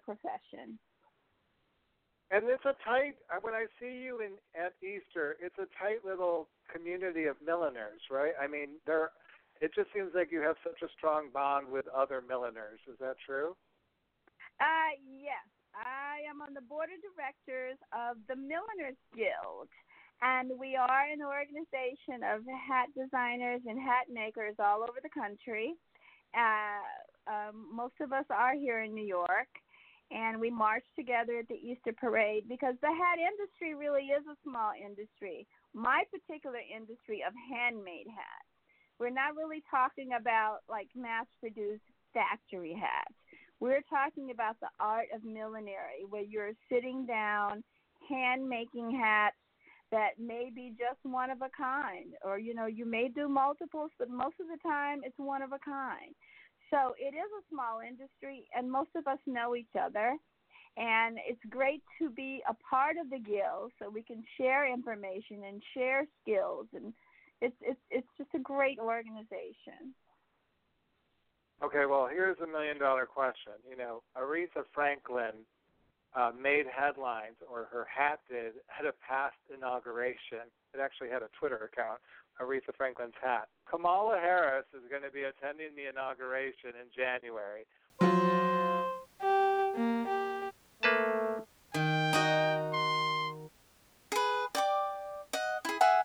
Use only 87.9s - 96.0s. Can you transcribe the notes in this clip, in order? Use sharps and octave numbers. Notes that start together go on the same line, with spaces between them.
F3 F#3 C5
G4
A#3
G4
A3 A#3 B4 A5
D#3 G5
D#4 F#4 D#5
C6
G#4 B4
D5 G5 D6
D#5 F#5
E4 G#4
G#4 E5 F#5 G#5